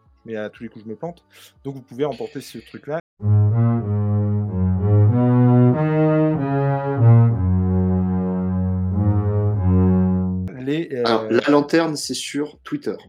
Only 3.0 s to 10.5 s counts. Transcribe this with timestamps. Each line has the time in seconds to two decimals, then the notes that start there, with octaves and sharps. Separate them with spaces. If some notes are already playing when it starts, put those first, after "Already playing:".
3.23 G#2
3.54 A#2
3.86 G#2
4.49 F#2
4.81 G#2
5.12 B2
5.76 D#3
6.39 C#3
7.02 A#2
7.35 F#2
8.92 G#2
9.56 F#2